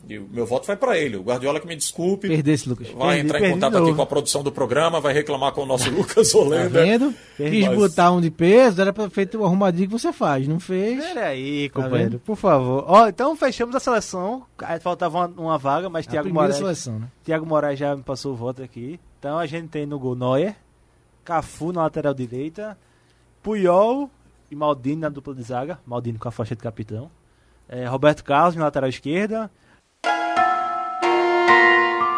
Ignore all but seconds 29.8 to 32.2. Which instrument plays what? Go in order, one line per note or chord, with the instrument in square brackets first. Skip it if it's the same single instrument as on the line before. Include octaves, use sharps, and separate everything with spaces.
[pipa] E4 F5 G#5
[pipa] F4 [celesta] F#5 E6
[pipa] B2 D#3 [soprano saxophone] F4
[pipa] A#3 B3 F#4 [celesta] C6 A#6 B6
[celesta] D6